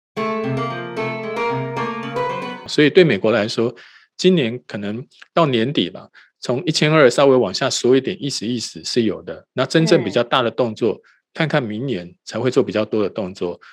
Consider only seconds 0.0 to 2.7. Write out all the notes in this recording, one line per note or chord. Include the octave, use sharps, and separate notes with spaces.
G#3 A3 A4
C3
A#3 A#4
F3
C3 A3 A4
G#3
A#3 A#4
C3
A3 A#3 A#4
C#3
B4
F#3 C5
B3 B4